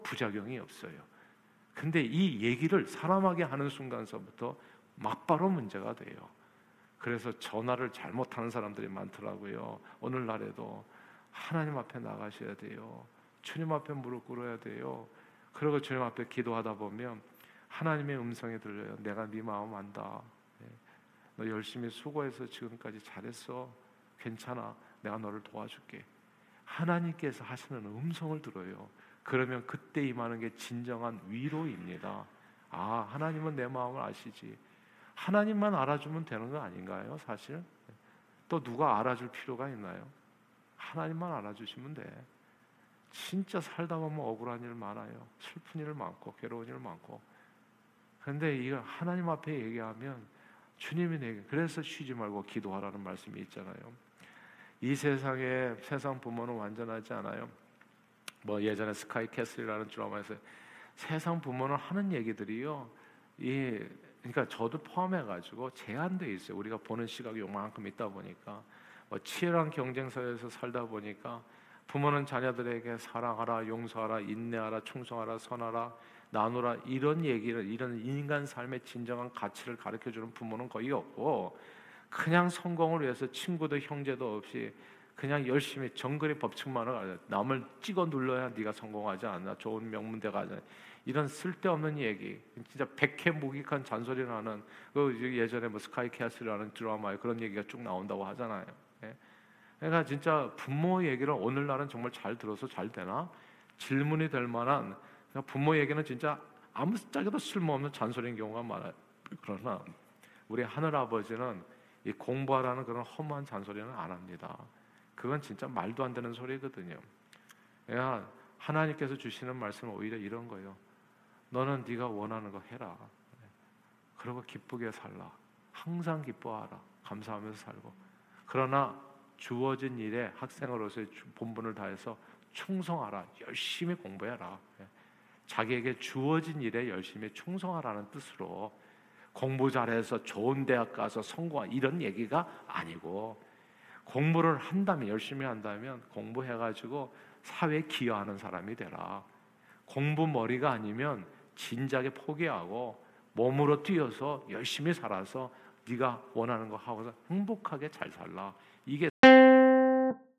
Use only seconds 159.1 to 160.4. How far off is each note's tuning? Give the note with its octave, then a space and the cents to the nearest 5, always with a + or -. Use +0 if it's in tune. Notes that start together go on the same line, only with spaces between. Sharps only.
C4 -5